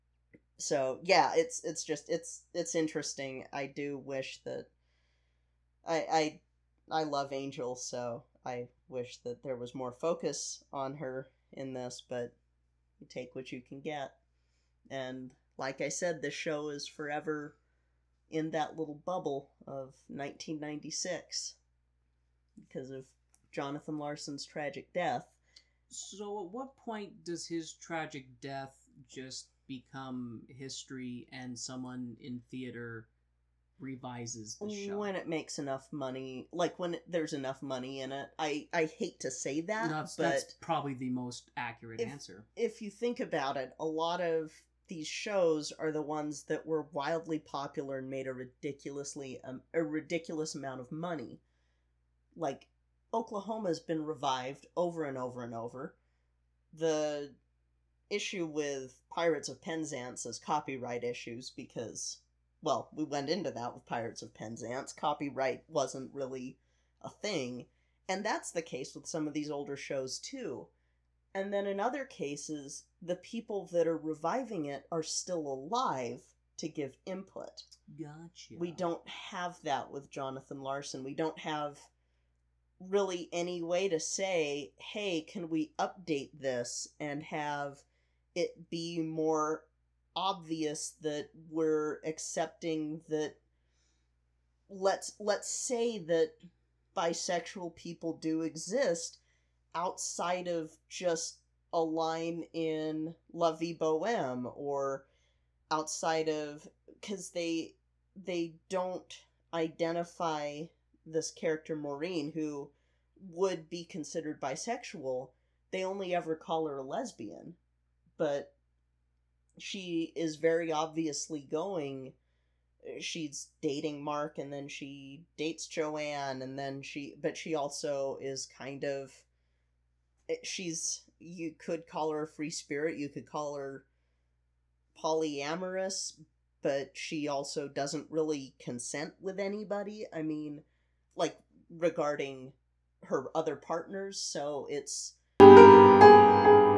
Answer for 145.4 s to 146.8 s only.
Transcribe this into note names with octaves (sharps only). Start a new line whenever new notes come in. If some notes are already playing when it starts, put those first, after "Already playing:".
Already playing: G2 G3 B3 G4 G#4
A#4
G#4
G#4